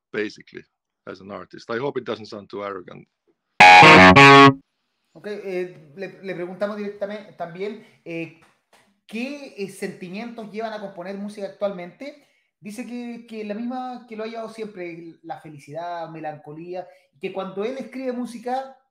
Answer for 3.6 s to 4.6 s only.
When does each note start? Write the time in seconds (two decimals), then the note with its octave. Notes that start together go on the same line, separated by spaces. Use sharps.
3.61 F#5 G#5
3.82 D#3 F3
3.96 F#2
4.16 C#3